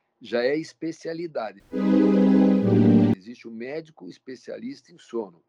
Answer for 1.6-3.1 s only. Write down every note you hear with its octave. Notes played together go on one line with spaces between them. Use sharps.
G3 C4 D#4 G#4 B4
A2 F#3 A#3 D4 G4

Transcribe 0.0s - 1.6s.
já é especialidade.